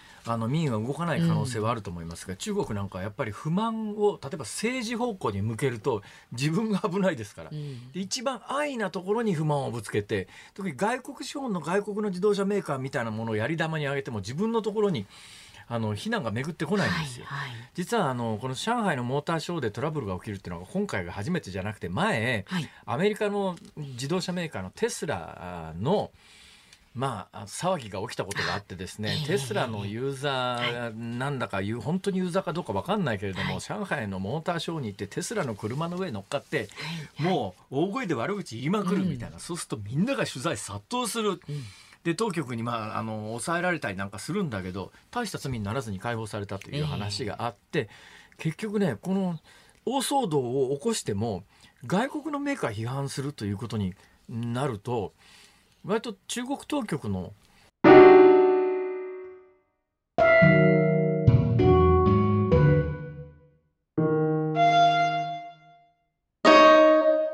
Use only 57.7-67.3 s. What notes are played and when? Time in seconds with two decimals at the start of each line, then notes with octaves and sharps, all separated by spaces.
57.84 F#3 D4 D#4 F#4 G4
60.18 E5 F5
60.42 D#3 F#3
61.27 A#2
61.59 E2 D4 F#4
62.05 G#2 F#3
62.52 D#2 D3 F3 B4
63.97 D#3
64.56 F5
66.45 D#4 C#5 D#5